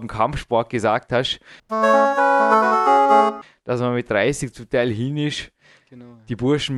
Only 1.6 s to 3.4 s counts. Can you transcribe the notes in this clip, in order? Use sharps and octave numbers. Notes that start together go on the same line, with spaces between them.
A3
C#5
C#4
C#4 B4
A3
A4
F#4 B4
A4
C#4 G#4
A3 G#4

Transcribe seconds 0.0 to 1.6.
dem Kampfsport gesagt hast,